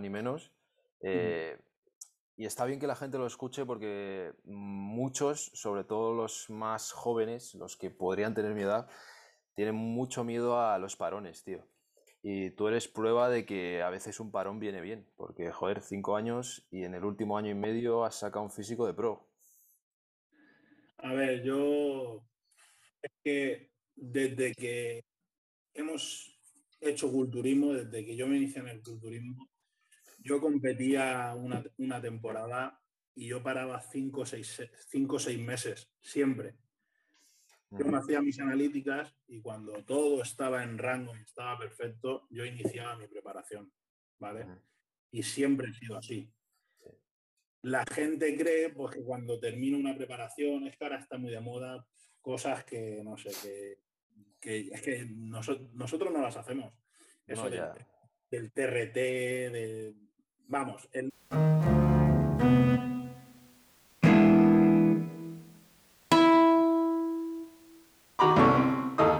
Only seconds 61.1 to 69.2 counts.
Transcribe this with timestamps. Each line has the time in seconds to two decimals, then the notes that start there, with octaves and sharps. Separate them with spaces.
61.31 D#3
61.63 D2 F3
62.07 E2
62.38 F1 B3
64.04 E3 G#3 A#3 B3 D4 E4
66.12 E4
68.19 D#3 F#4 A#5 B5 D6
68.36 C2 B3 C#4 A4 C#6
68.56 C4
68.98 D#2 D#3 A4 D#5 D#6